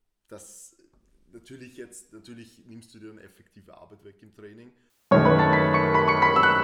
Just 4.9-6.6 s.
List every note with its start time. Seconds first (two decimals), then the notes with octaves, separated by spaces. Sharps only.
5.11 F#2 D#3 A3 C#5 C#6
5.25 B4 B5
5.39 A5 A6
5.53 B5 B6
5.74 C#6 C#7
5.94 B5 B6
6.08 C#6 C#7
6.22 B5 B6
6.36 E6
6.43 F#6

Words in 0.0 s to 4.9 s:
das natürlich jetzt, natürlich nimmst du dir eine effektive Arbeit weg im Training,